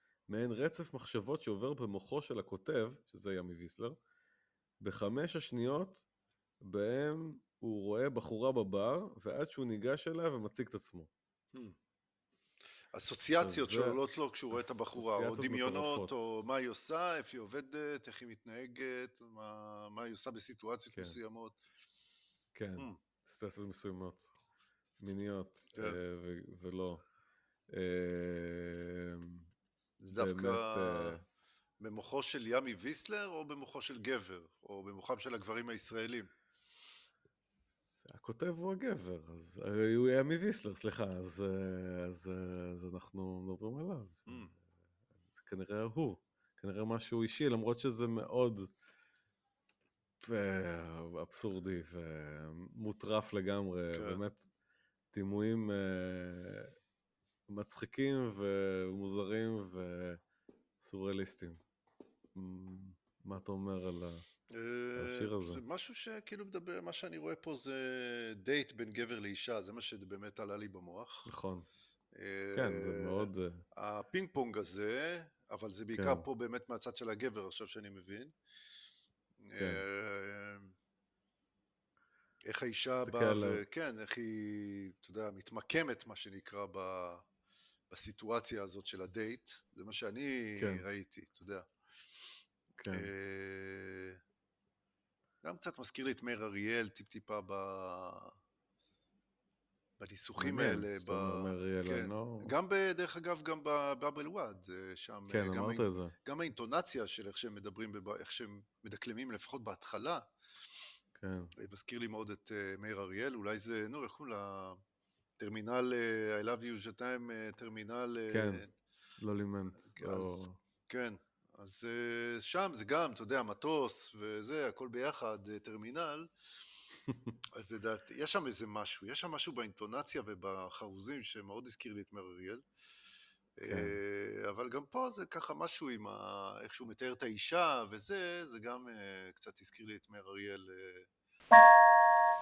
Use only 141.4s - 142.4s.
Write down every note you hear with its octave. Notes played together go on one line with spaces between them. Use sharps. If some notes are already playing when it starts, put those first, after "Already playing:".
D#5 F5 A#5 C#6 G#6 A#6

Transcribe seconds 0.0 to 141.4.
מעין רצף מחשבות שעובר במוחו של הכותב, שזה ימי ויסלר, בחמש השניות בהם הוא רואה בחורה בבר, ועד שהוא ניגש אליה ומציג את עצמו. Hmm. אסוציאציות שעולות לו כשהוא רואה את הבחורה, או דמיונות. או מה היא עושה, איפה היא עובדת, איך היא מתנהגת, מה, מה היא עושה בסיטואציות כן. מסוימות. כן, Hmm. סטסיות מסוימות, מיניות, כן. אה, ו- ולא. אה, זה באמת, דווקא אה, במוחו של ימי ויסלר, או במוחו של גבר, או במוחם של הגברים הישראלים. הכותב הוא הגבר, אז אה, הוא היה מוויסלר, סליחה, אז, אה, אז, אז אנחנו מדברים עליו. Mm. זה כנראה הוא, כנראה משהו אישי, למרות שזה מאוד אבסורדי ומוטרף לגמרי, כן. באמת דימויים מצחיקים ומוזרים וסוריאליסטיים. מ, מה אתה אומר על. אה, השיר הזה. זה משהו שכאילו מדבר, מה שאני רואה פה זה דייט בין גבר לאישה, זה מה שבאמת עלה לי במוח. נכון, אה, כן, זה מאוד... אה, הפינג פונג הזה, אבל זה בעיקר כן. פה באמת מהצד של הגבר עכשיו שאני מבין. כן. איך האישה באה, כן, איך היא, אתה יודע, מתמקמת, מה שנקרא, ב- בסיטואציה הזאת של הדייט. זה מה שאני כן. ראיתי, אתה יודע. כן, אה, גם קצת מזכיר לי את מאיר אריאל, טיפ-טיפה ב... בניסוחים האלה. ב- אריאל, כן. אני לא- גם, ב, דרך אגב, גם בבאבל וואד, אה, שם, כן, אה, גם, אמרת את זה. גם האינטונציה של איך שהם מדברים, בב- איך שהם מדקלמים, לפחות בהתחלה, כן, מזכיר לי מאוד את מאיר אריאל, אולי זה, נו, איך קוראים לה? טרמינל אה, I love you ז'תיים, אה, טרמינל... אה, כן. לא לימנט. אז- או- כן, אז שם זה גם, אתה יודע, מטוס וזה, הכל ביחד, טרמינל. אז לדעתי, יש שם איזה משהו, יש שם משהו באינטונציה ובחרוזים שמאוד הזכיר לי את מאיר אריאל. כן. אבל גם פה זה ככה משהו עם ה... איך שהוא מתאר את האישה וזה, זה גם קצת הזכיר לי את מאיר אריאל